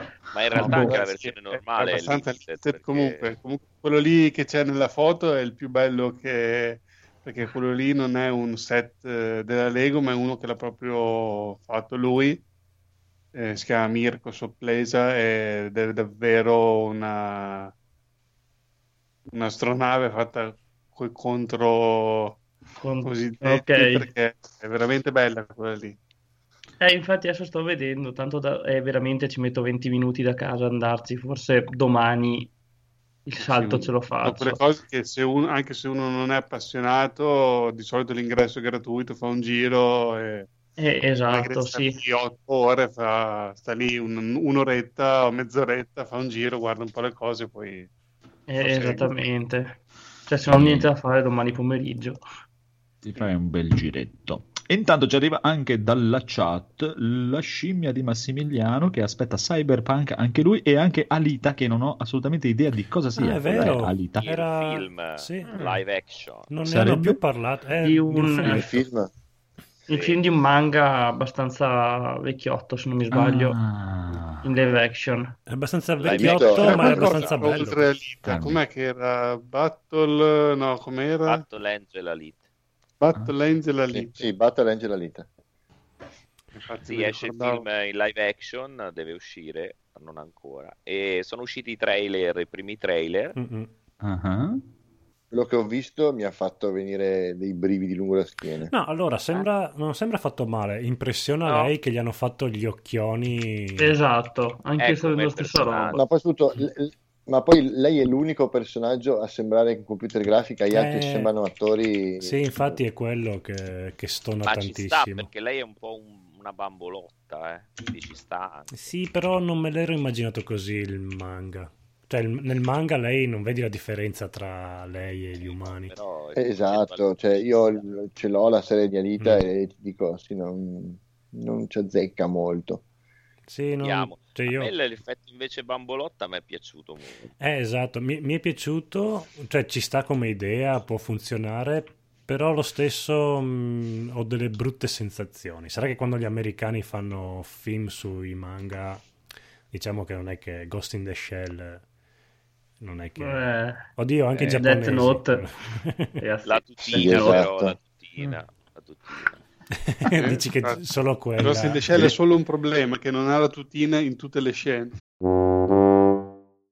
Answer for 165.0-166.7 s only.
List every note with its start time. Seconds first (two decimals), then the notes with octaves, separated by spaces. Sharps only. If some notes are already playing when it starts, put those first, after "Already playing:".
165.22 F#2
165.69 G2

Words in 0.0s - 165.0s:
Ma in realtà anche la versione normale è, abbastanza limited, perché... comunque, comunque, quello lì che c'è nella foto è il più bello che perché quello lì non è un set eh, della Lego, ma è uno che l'ha proprio fatto lui. Eh, si chiama Mirko Sopplesa ed è davvero una un'astronave fatta coi contro Con... cosiddetti okay. perché è veramente bella quella lì. Eh, infatti adesso sto vedendo, tanto da, eh, veramente ci metto 20 minuti da casa ad andarci, forse domani il salto sì, ce lo faccio. Quelle cose che se uno, anche se uno non è appassionato, di solito l'ingresso è gratuito, fa un giro e... Eh, esatto, sì. Otto ore, fa, sta lì un, un'oretta o mezz'oretta, fa un giro, guarda un po' le cose e poi... Eh, esattamente. Cioè, se non ho niente da fare domani pomeriggio. Ti fai un bel giretto. Intanto ci arriva anche dalla chat la scimmia di Massimiliano che aspetta Cyberpunk anche lui e anche Alita che non ho assolutamente idea di cosa sia. Ah, è vero, Alita. Era film sì. live action. Non ne Sarebbe... hanno più parlato. È di un, un film. Il film di un manga abbastanza vecchiotto, se non mi sbaglio, ah. in live action. È abbastanza vecchiotto, ma è abbastanza bello. Oltre Alita, com'è che era? Battle... no, com'era? Battle Angel Alita. Battle Angel Alita. Sì, sì, Battle Angel Alita. Infatti sì, esce il film in live action, deve uscire, non ancora. E sono usciti i trailer, i primi trailer. Uh-huh quello che ho visto mi ha fatto venire dei brividi lungo la schiena. No, allora sembra, non sembra fatto male. Impressiona no. lei che gli hanno fatto gli occhioni. Esatto, anche ecco, se è lo stesso roba. Ma poi, tutto, ma poi lei è l'unico personaggio a sembrare in computer grafica, gli altri eh... sembrano attori. Sì, infatti è quello che, che stona ma tantissimo. Ci sta perché lei è un po' un, una bambolotta, eh. quindi ci sta. Sì, però non me l'ero immaginato così il manga. Cioè, nel manga lei non vedi la differenza tra lei e gli umani. Però, esatto, cioè, io ce l'ho la serie di Alita mm. e ti dico, sì, non, non ci azzecca molto. Sì, non... cioè io... a me l'effetto invece bambolotta mi è piaciuto molto. Eh, esatto, mi, mi, è piaciuto, cioè ci sta come idea, può funzionare, però lo stesso mh, ho delle brutte sensazioni. Sarà che quando gli americani fanno film sui manga, diciamo che non è che Ghost in the Shell non è che... Eh, Oddio, anche eh, i giapponesi. Death Note. la tutina, esatto. però, la tutina. La tutina. Dici che solo quella. Però Sid Shell è solo un problema che non ha la tutina in tutte le scene.